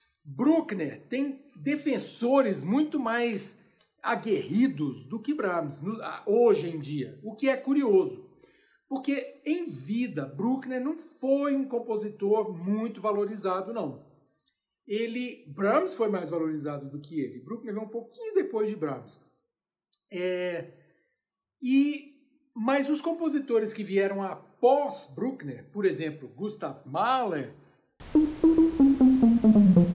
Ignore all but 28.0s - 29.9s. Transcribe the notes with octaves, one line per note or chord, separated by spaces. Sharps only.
D#4
E4
E4
C#4
C4
A#3
A3
G#3
F#3
F3